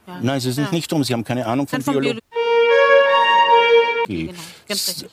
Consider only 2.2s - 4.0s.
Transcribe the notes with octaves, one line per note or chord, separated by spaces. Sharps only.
A#4
C#5
A#5
A#4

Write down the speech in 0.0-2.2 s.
Ja. Nein, Sie sind Ja. nicht dumm. Sie haben keine Ahnung von, Nein, von Biologie.